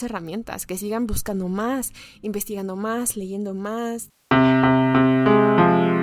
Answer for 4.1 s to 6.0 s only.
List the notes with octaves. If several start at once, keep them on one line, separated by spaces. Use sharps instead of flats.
C3
C3
C3
G#3
F3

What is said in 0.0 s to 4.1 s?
herramientas, que sigan buscando más, investigando más, leyendo más,